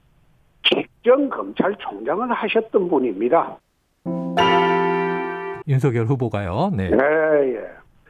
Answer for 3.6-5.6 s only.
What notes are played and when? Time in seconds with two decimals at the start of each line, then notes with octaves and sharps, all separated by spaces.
4.06 F3 C4 E4
4.37 F4 G4 A4 F5 B5 F7